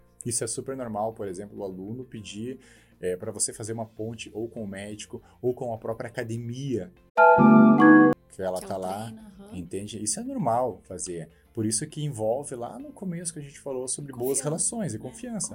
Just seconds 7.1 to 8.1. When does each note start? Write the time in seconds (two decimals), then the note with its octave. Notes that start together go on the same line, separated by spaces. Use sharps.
7.17 B4 E5 G#5 A5 F6
7.38 D3 G3 A3 B3 F4 D6
7.78 D#4 B4 F#5 C#6 G#6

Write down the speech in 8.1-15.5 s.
que ela está lá, uhum. entende? Isso é normal fazer. Por isso que envolve lá no começo que a gente falou sobre confiança, boas relações e né? confiança.